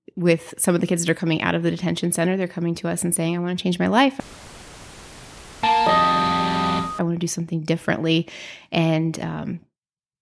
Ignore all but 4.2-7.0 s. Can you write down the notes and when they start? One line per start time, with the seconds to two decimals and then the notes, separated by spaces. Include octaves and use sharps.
5.63 A#3 A5
5.86 F2 G3 D#5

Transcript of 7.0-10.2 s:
I want to do something differently," and um,